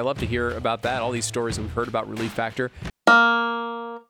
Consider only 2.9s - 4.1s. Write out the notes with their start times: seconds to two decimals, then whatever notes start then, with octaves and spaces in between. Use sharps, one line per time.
3.07 A#3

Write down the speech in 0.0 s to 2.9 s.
love to hear about that. All these stories that we've heard about Relief Factor.